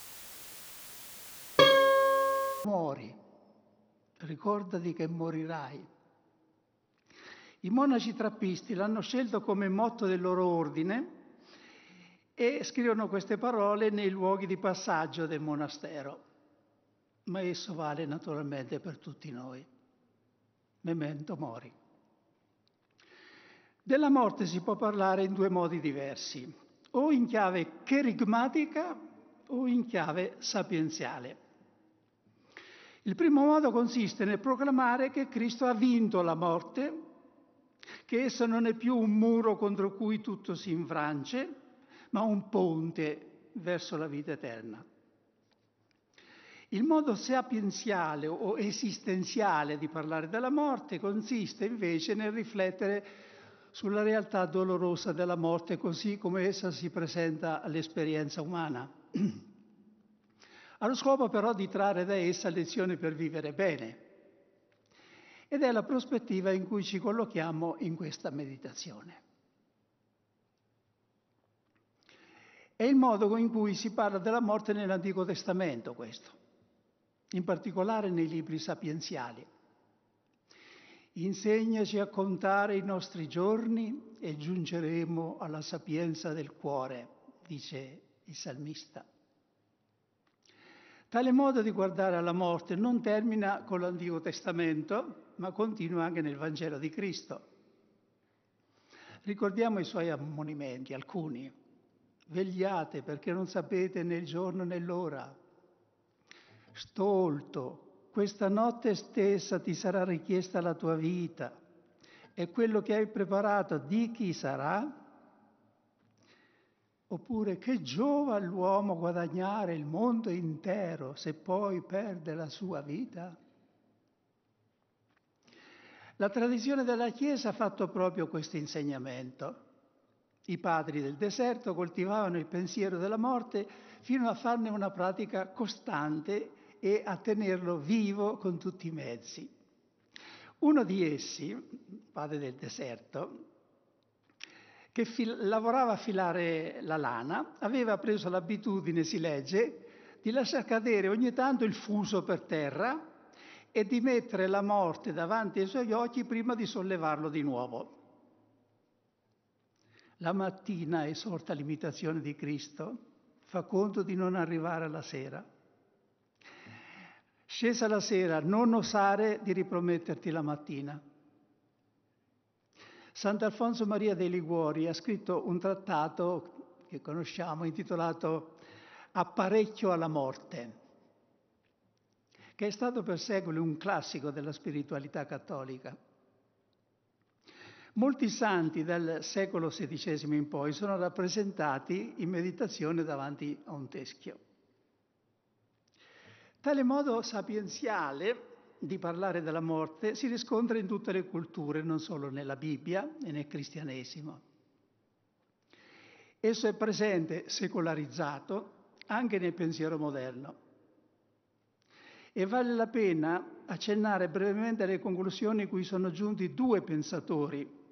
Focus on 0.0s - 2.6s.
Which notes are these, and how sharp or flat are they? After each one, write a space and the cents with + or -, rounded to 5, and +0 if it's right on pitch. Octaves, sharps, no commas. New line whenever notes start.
C#5 -40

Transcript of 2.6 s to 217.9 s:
mori, ricordati che morirai. I monaci trappisti l'hanno scelto come motto del loro ordine e scrivono queste parole nei luoghi di passaggio del monastero, ma esso vale naturalmente per tutti noi. Memento mori. Della morte si può parlare in due modi diversi, o in chiave cherigmatica o in chiave sapienziale. Il primo modo consiste nel proclamare che Cristo ha vinto la morte, che essa non è più un muro contro cui tutto si infrange, ma un ponte verso la vita eterna. Il modo sapienziale o esistenziale di parlare della morte consiste invece nel riflettere sulla realtà dolorosa della morte così come essa si presenta all'esperienza umana. Ha lo scopo però di trarre da essa lezioni per vivere bene. Ed è la prospettiva in cui ci collochiamo in questa meditazione. È il modo in cui si parla della morte nell'Antico Testamento questo, in particolare nei libri sapienziali. Insegnaci a contare i nostri giorni e giungeremo alla sapienza del cuore, dice il salmista. Tale modo di guardare alla morte non termina con l'Antico Testamento, ma continua anche nel Vangelo di Cristo. Ricordiamo i suoi ammonimenti, alcuni. Vegliate perché non sapete né il giorno né l'ora. Stolto, questa notte stessa ti sarà richiesta la tua vita e quello che hai preparato di chi sarà? Oppure che giova all'uomo guadagnare il mondo intero se poi perde la sua vita? La tradizione della Chiesa ha fatto proprio questo insegnamento. I padri del deserto coltivavano il pensiero della morte fino a farne una pratica costante e a tenerlo vivo con tutti i mezzi. Uno di essi, padre del deserto, che fil- lavorava a filare la lana, aveva preso l'abitudine, si legge, di lasciar cadere ogni tanto il fuso per terra e di mettere la morte davanti ai suoi occhi prima di sollevarlo di nuovo. La mattina esorta l'imitazione di Cristo, fa conto di non arrivare alla sera. Scesa la sera, non osare di riprometterti la mattina. Sant'Alfonso Maria dei Liguori ha scritto un trattato che conosciamo intitolato Apparecchio alla morte, che è stato per secoli un classico della spiritualità cattolica. Molti santi dal secolo XVI in poi sono rappresentati in meditazione davanti a un teschio. Tale modo sapienziale di parlare della morte si riscontra in tutte le culture, non solo nella Bibbia e nel cristianesimo. Esso è presente, secolarizzato, anche nel pensiero moderno. E vale la pena accennare brevemente alle conclusioni cui sono giunti due pensatori,